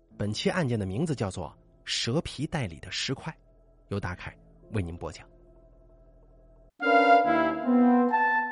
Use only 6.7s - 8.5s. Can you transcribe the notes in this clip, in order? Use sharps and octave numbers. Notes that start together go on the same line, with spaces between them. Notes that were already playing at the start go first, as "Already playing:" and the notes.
C#4 D4 A#4 B4 F5
D#2 E4
B3 C4
A5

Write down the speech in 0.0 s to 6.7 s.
本期案件的名字叫做《蛇皮袋里的石块》，由大凯为您播讲。